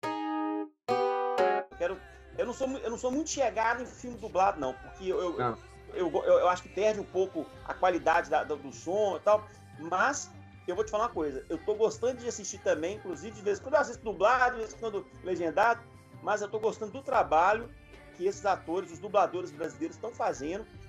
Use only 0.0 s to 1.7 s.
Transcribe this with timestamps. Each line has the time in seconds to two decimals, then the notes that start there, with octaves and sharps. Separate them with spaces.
0.03 D#4 G#4
0.89 B3 G4
1.38 F#3 G#3 C#4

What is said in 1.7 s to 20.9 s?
Eu quero. Eu não sou, eu não sou muito chegado em filme dublado, não, porque eu, eu, eu, eu, eu, acho que perde um pouco a qualidade da, do, do som e tal. Mas eu vou te falar uma coisa, eu tô gostando de assistir também, inclusive de vez em quando eu assisto dublado, de vez em quando legendado, mas eu tô gostando do trabalho que esses atores, os dubladores brasileiros estão fazendo,